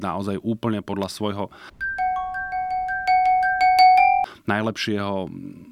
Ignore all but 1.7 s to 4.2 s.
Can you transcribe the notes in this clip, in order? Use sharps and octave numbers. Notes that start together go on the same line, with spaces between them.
G6
F#5
C#6
G6
F#5
F#5
G6
F#5
F#5
G6
F#5
F#5
G5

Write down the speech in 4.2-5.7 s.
najlepšieho